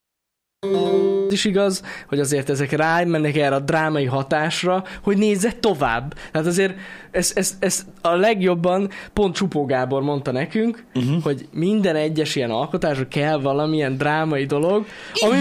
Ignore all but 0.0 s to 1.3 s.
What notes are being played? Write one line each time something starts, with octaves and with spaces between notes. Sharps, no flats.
G3
F3
G3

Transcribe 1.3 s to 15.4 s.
is igaz, hogy azért ezek rámennek erre a drámai hatásra, hogy nézze tovább. Tehát azért ez, ez, ez a legjobban pont Csupó Gábor mondta nekünk, uh-huh. hogy minden egyes ilyen alkotásra kell valamilyen drámai dolog, ami